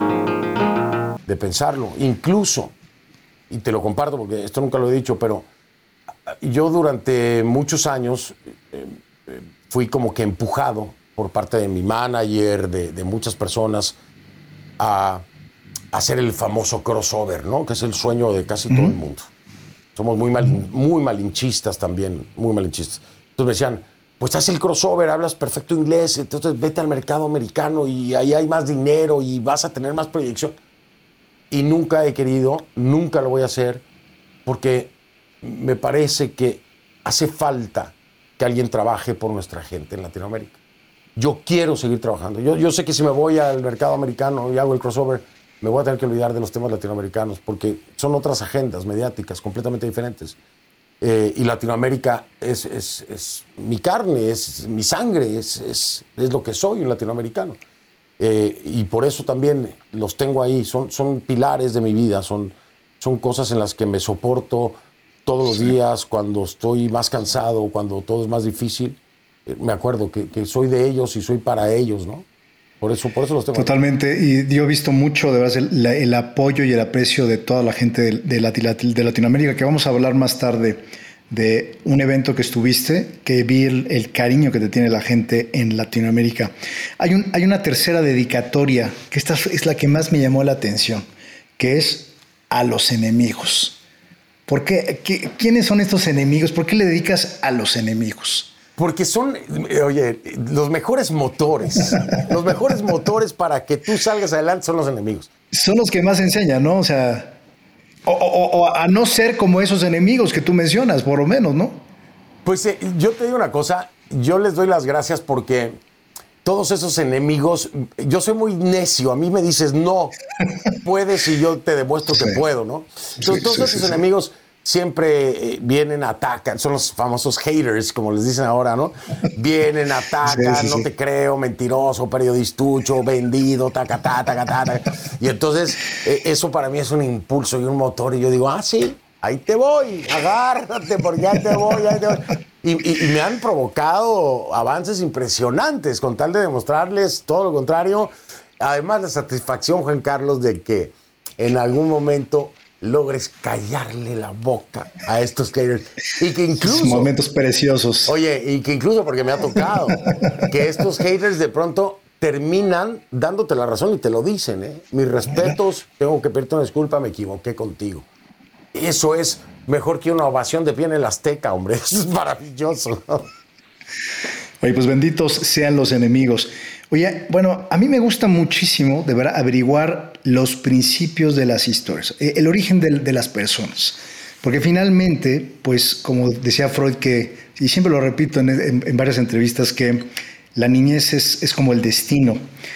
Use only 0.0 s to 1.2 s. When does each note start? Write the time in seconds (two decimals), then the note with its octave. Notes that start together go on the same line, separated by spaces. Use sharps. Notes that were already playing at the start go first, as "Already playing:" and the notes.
Already playing: G#2 F#3 A#3 C#4
0.09 F3
0.27 F3
0.43 F3
0.56 F3 G#3 A#3
0.76 A#2
0.92 A#2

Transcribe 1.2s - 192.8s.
pensarlo. Incluso, y te lo comparto porque esto nunca lo he dicho, pero yo durante muchos años eh, eh, fui como que empujado por parte de mi manager, de, muchas personas, a, hacer el famoso crossover, ¿no? Que es el sueño de casi todo el mundo. Somos muy, mal, muy malinchistas también, muy malinchistas. Entonces me decían, pues haz el crossover, hablas perfecto inglés, entonces vete al mercado americano y ahí hay más dinero y vas a tener más proyección. Y nunca he querido, nunca lo voy a hacer, porque me parece que hace falta que alguien trabaje por nuestra gente en Latinoamérica. Yo quiero seguir trabajando. Yo, yo sé que si me voy al mercado americano y hago el crossover, me voy a tener que olvidar de los temas latinoamericanos, porque son otras agendas mediáticas completamente diferentes. Eh, y Latinoamérica es, es, mi carne, es mi sangre, es, es, lo que soy un latinoamericano. Eh, y por eso también los tengo ahí, son, son pilares de mi vida, son, son cosas en las que me soporto todos los días, cuando estoy más cansado, cuando todo es más difícil. Eh, me acuerdo que, que, soy de ellos y soy para ellos, ¿no? Por eso, por eso los tengo. Totalmente. Y yo he visto mucho, de verdad, el, apoyo y el aprecio de toda la gente de, de, de Latinoamérica, que vamos a hablar más tarde de un evento que estuviste, que vi el, cariño que te tiene la gente en Latinoamérica. Hay, un, hay una tercera dedicatoria, que esta es la que más me llamó la atención, que es a los enemigos. ¿Por qué, ¿Quiénes son estos enemigos? ¿Por qué le dedicas a los enemigos? Porque son, oye, los mejores motores. los mejores motores para que tú salgas adelante son los enemigos. Son los que más enseñan, ¿no? O sea, o, a no ser como esos enemigos que tú mencionas, por lo menos, ¿no? Pues eh, yo te digo una cosa, yo les doy las gracias porque todos esos enemigos, yo soy muy necio, a mí me dices no, puedes y yo te demuestro que puedo, ¿no? Entonces, todos esos enemigos siempre eh, vienen, atacan, son los famosos haters, como les dicen ahora, ¿no? Vienen, atacan, no te creo, mentiroso, periodistucho, vendido, taca, taca, taca, Y entonces, eh, eso para mí es un impulso y un motor, y yo digo, ah, sí, ahí te voy, agárrate, porque ahí te voy, ahí te voy. Y, y, me han provocado avances impresionantes con tal de demostrarles todo lo contrario. Además, la satisfacción, Juan Carlos, de que en algún momento logres callarle la boca a estos haters. Y que incluso. Momentos preciosos. Oye, y que incluso, porque me ha tocado, que estos haters de pronto terminan dándote la razón y te lo dicen, ¿eh? Mis respetos, tengo que pedirte una disculpa, me equivoqué contigo. Eso es mejor que una ovación de pie en el Azteca, hombre. Eso es maravilloso. Oye, pues benditos sean los enemigos. Oye, bueno, a mí me gusta muchísimo, de verdad, averiguar los principios de las historias, eh, el origen de, las personas. Porque finalmente, pues como decía Freud, que, y siempre lo repito en, varias entrevistas, que la niñez es, como el destino.